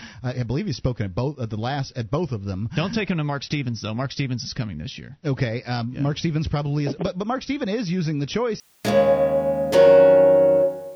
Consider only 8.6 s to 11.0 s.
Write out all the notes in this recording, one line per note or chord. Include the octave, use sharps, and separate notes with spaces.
D#2 C#3 G#3
F2 D#3 F#3 C#4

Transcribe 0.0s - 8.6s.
I believe he's spoken at both at the last at both of them. Don't take him to Marc Stevens though. Marc Stevens is coming this year. Okay, um, Marc Stevens probably is, but but Marc Stevens is using the choice.